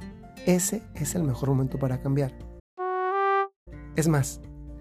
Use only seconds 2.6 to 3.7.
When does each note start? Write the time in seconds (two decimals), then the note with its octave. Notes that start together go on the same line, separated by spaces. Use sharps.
2.79 F#4
3.12 G4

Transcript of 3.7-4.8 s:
Es más,